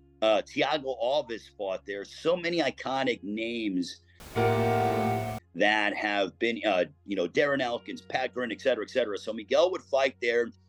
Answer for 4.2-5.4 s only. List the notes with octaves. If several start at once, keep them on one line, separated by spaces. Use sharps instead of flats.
A2 F3 A#3 F4 G4 A#4 E5 F#5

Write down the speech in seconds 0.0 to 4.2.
Uh, Thiago Alves fought there. So many iconic names